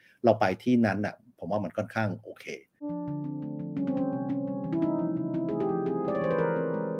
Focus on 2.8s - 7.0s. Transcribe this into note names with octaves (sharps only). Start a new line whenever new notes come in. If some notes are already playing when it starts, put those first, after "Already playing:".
Already playing: D4
F3
D3
C4
A3
F3
G3 C#4
C4
E3 C#4
C3
C4 C#4
G3
E3
E4
A3 D#4
F3
C#3
C4 E4
A3 G#4
G4
F3
C4 G#4
G#3 D5
C#5
E3 C5
B4
E3 A#4
C4
G#3